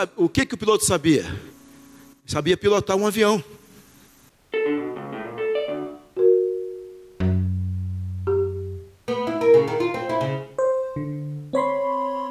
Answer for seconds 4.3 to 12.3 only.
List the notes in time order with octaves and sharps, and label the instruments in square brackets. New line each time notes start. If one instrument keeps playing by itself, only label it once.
[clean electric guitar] A4
D3
B2
C#2
A2
A#2
A4
D5
D2
[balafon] F#4 A#4
[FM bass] F#2
[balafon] G4
[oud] B3
E4
A#4
C#3
D#3
F4
C4
E4
C#3
[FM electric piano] C5
D3
C4 C#5 B5 C6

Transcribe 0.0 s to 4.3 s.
o, que, que o piloto sabia? Sabia pilotar um avião.